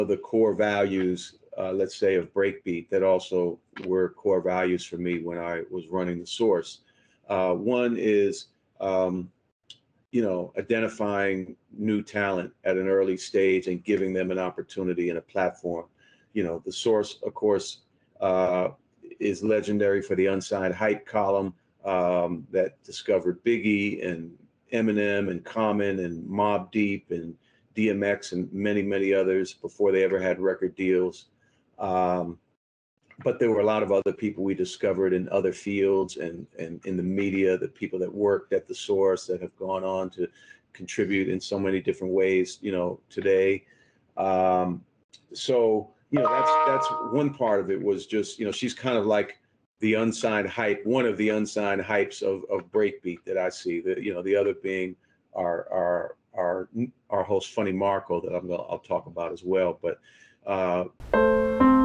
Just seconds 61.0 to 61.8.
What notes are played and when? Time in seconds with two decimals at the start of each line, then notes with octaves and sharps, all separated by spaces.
61.14 A3 C5
61.60 C4